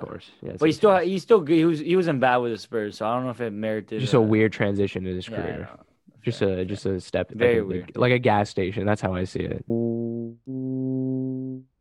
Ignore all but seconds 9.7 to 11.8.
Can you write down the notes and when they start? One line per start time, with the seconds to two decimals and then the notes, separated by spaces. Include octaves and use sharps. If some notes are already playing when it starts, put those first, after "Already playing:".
Already playing: A#2
10.48 C3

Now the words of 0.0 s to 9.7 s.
of course. Yes, But he still he's still. He was he wasn't bad with the Spurs, so I don't know if it merited. just a uh, weird transition in his yeah, career. Just Fair, a just a step, like Very a- weird. like a gas station. That's how I see it.